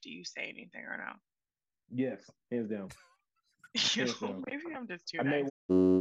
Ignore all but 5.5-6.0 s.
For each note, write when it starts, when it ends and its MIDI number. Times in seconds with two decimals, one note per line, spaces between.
5.69 5.98 42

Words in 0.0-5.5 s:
do you say anything or no? yes, hands down. You Yes, know, maybe I'm just too I made nice.